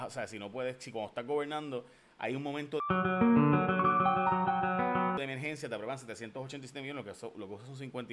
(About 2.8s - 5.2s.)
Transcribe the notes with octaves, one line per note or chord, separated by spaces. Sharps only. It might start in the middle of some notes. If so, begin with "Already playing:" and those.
Already playing: D6
F#3
F#3
A#3
D3
F#3
F#3
C#6
F#3 D6
F#3
G5
F#3
A#5
F#3
F#3 G5
F#3
B3
F#3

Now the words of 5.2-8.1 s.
de emergencia, te aprueban 787 millones, lo que, lo que son 50